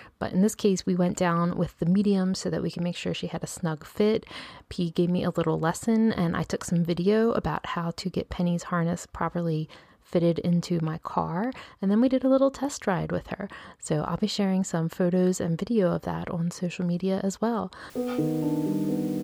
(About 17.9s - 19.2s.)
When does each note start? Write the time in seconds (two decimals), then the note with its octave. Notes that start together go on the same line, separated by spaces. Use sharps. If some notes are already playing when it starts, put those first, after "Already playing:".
17.95 B3
18.18 D#3
18.42 D4
18.66 G3
18.89 B3